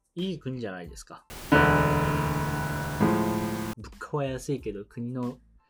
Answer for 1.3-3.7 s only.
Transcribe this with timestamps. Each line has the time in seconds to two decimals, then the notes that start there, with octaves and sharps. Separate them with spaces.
1.52 E1 D2 D3
3.01 A2 F3 G#3